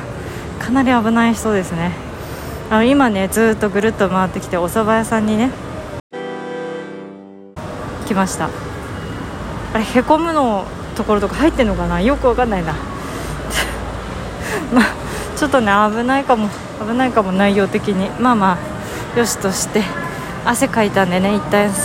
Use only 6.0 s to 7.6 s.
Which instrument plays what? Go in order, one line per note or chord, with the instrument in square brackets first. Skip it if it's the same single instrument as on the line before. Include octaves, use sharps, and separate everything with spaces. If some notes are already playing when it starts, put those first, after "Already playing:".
[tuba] G2 [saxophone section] B2 D#3 E3 [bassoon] B3 [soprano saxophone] G4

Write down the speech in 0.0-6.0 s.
かなり危ない人ですね。あの今ねずっとぐるっと回ってきてお蕎麦屋さんにね